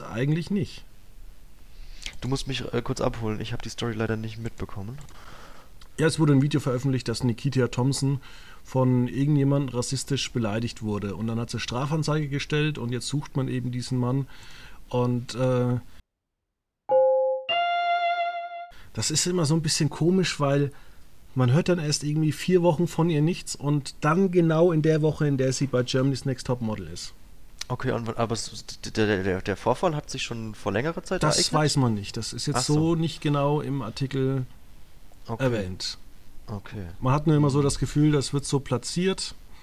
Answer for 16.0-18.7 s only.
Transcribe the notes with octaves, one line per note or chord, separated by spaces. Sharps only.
C5 G#5
F5 F7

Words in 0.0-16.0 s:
Eigentlich nicht. Du musst mich äh, kurz abholen, ich habe die Story leider nicht mitbekommen. Ja, es wurde ein Video veröffentlicht, dass Nikita Thompson von irgendjemandem rassistisch beleidigt wurde. Und dann hat sie Strafanzeige gestellt und jetzt sucht man eben diesen Mann. Und äh,